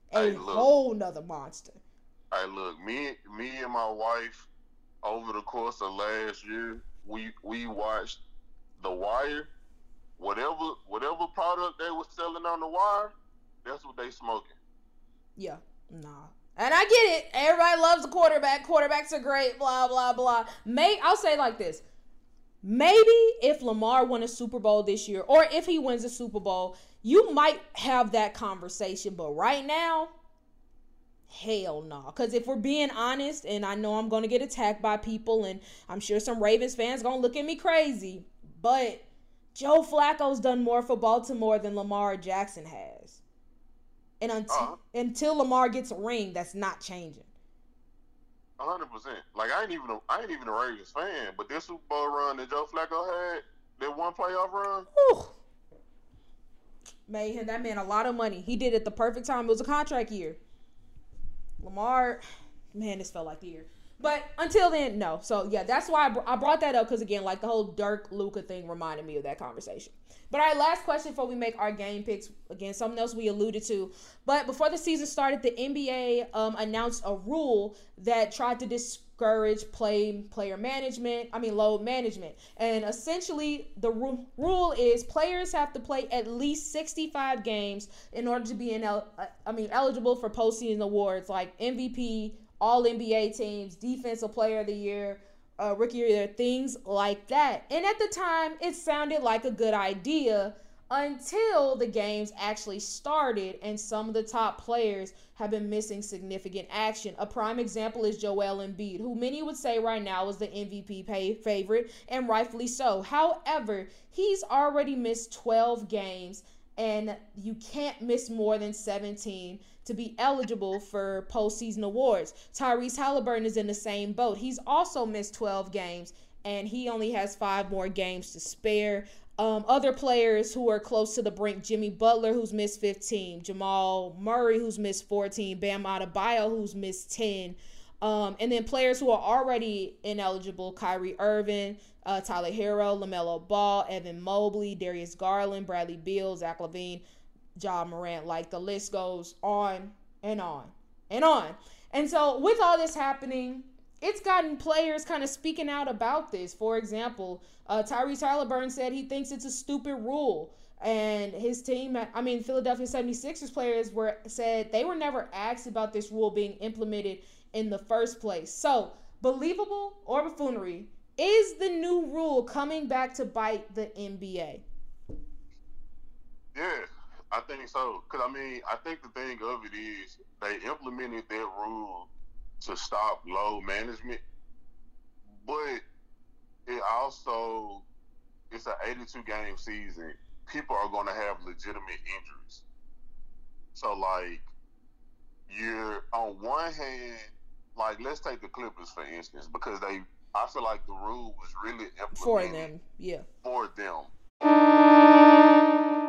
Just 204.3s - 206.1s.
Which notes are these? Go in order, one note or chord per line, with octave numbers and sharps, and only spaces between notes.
D4 D#4